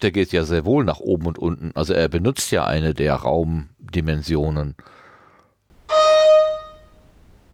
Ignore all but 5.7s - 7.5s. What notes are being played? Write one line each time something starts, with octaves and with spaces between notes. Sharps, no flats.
D#5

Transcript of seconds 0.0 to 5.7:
der geht ja sehr wohl nach oben und unten. Also er benutzt ja eine der Raumdimensionen.